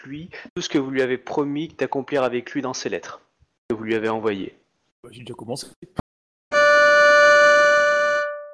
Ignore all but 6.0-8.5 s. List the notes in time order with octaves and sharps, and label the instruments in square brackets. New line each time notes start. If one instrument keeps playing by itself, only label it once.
[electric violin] D5 F#6